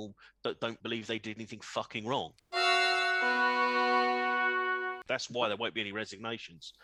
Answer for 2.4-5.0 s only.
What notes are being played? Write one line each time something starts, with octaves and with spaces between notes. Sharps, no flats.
F#4 F5 E6
B3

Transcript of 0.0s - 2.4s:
or don't, don't believe they did anything fucking wrong.